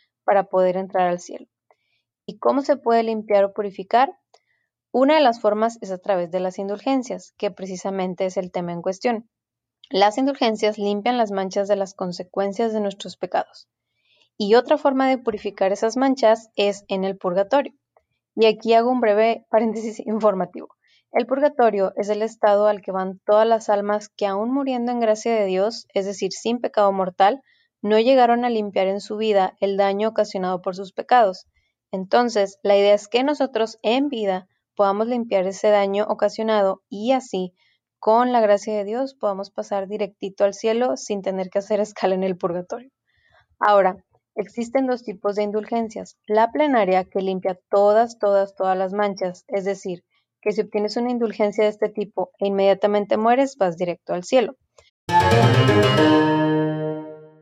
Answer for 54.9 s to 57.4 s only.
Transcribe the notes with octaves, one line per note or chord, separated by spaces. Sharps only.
F3
F#2 F#3
A#2 A#3
C3 C4
C3 C4
G#2 G#3
C3 C4
D#3 D#4